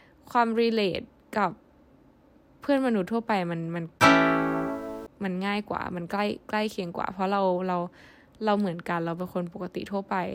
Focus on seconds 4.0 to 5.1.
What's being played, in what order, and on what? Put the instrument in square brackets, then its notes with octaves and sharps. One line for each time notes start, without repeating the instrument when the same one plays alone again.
[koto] E3 A3 C#4 E4 G4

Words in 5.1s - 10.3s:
มันง่ายกว่า มันใกล้ใกล้เคียงกว่า เพราะเราเราเราเหมือนกันเราเป็นคนปกติทั่วไป